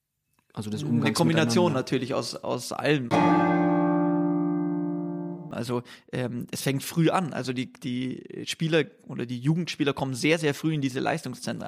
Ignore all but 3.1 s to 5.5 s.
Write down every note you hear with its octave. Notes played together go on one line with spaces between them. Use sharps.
D#3 F3 D4 F5 G#5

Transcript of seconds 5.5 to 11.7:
Also ähm, es fängt früh an. Also die, die Spieler oder die Jugendspieler kommen sehr, sehr früh in diese Leistungszentren.